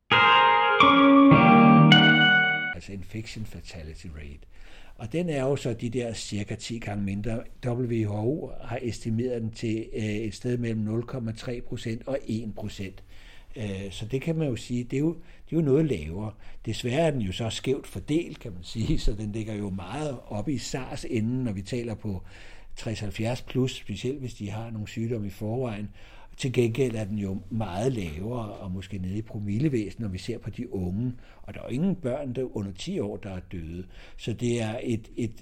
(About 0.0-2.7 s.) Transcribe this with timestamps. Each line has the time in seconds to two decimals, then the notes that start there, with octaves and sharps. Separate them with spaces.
0.12 G#4 A#4 C5
0.80 C#4 C#6 D6
1.31 D#3 G3 A#3 G4
1.92 F#5 F#6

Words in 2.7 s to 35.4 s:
altså infection fatality rate. Og den er jo så de der cirka 10 gange mindre. WHO har estimeret den til øh, et sted mellem 0,3 procent og 1 procent. Øh, så det kan man jo sige, det er jo, det er jo noget lavere. Desværre er den jo så skævt fordelt, kan man sige, så den ligger jo meget oppe i SARS enden, når vi taler på 60-70 plus, specielt hvis de har nogle sygdomme i forvejen. Til gengæld er den jo meget lavere, og måske nede i promillevæsen, når vi ser på de unge. Og der er jo ingen børn der under 10 år, der er døde. Så det er et, et,